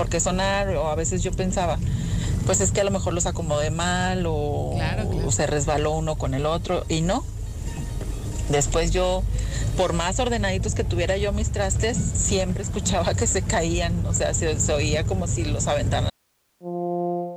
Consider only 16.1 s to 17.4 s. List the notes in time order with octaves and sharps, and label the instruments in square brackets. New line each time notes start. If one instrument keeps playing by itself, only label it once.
[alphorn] F3